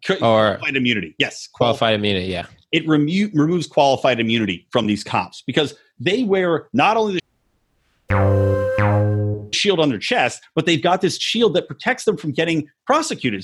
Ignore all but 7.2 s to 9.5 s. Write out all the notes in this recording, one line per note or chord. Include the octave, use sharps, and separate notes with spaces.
G2 C5
G#2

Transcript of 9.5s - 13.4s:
shield on their chest, but they've got this shield that protects them from getting prosecuted.